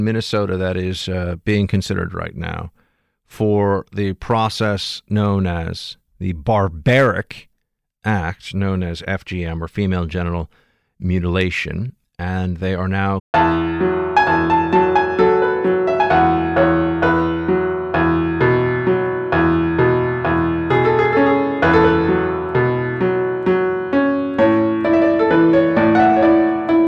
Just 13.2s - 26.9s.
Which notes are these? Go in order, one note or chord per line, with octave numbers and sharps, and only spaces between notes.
E2 A5
F#3
G#5
E2 A5
A5
F#3 A5
G#5
F#3 A4
B4
F#3
E5
G#5
E2 F#5
E2 C#5
E2 B4
F#3
E2
B2
F#3
E2
B2
E2
B2 G#4
A4
G#4
C#4 A4
G#4
E2 B4
A4
B4
F#3
B2
F#3
F#3
C#4
A2 C#5
E4 D5
E5
D5
A4
E3 B4
C#5
A2 D5
F#5
E5
C#5
E4 D5
E4